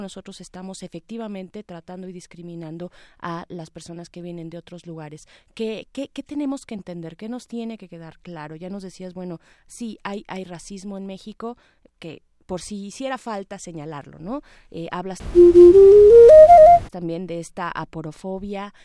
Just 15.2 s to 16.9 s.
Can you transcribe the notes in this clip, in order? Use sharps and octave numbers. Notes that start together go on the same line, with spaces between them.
F4
F4
G4
G#4
A#4
D#5
F5
D#5
F5